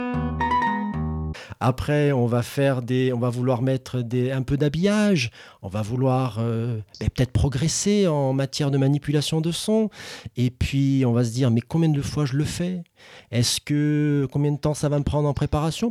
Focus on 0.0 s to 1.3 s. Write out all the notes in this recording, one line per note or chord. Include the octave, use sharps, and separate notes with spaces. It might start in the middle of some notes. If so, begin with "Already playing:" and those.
Already playing: B3
D#2
B3 A#5
B5
G#3 A#5
D#2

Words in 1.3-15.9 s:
Après, on va faire des, on va vouloir mettre des, un peu d'habillage, on va vouloir euh, ben, peut-être progresser en matière de manipulation de son, et puis on va se dire, mais combien de fois je le fais? Est-ce que, combien de temps ça va me prendre en préparation?